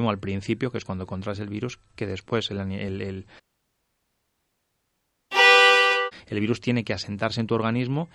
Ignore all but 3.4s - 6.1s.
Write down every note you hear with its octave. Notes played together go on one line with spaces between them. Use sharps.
G4 B4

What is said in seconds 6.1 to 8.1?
el virus tiene que asentarse en tu organismo,